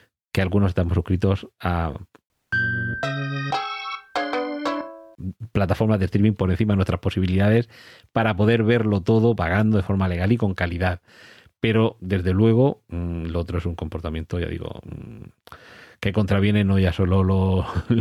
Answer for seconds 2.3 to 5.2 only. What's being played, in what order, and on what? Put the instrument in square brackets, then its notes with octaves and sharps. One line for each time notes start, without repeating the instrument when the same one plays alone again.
[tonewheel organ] F#2 A#2 [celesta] G6
[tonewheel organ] C#3 D#6 A#6 [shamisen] E5
[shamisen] G#4 G5 [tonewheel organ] C#6 E6
[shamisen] G#3 C#5 F5 [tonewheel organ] D4 C6
[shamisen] B3
E4 C#5